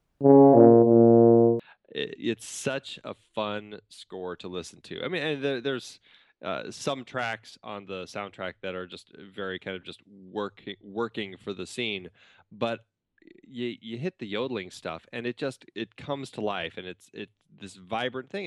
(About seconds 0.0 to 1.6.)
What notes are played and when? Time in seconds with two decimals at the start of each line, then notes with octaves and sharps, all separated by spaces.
0.23 C#3
0.54 A#2
0.85 A#2